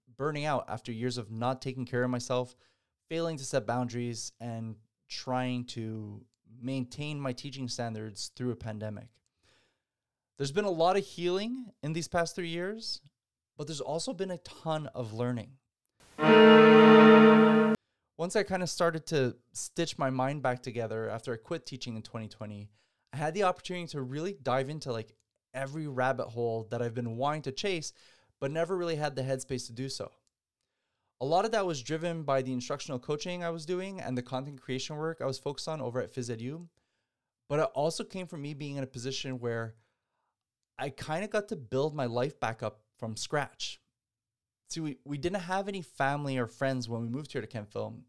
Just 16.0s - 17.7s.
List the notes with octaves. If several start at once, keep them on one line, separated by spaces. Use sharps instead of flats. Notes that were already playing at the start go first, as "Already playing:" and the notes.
D#3 A3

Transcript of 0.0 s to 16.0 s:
burning out after years of not taking care of myself, failing to set boundaries, and trying to maintain my teaching standards through a pandemic. There's been a lot of healing in these past three years, but there's also been a ton of learning.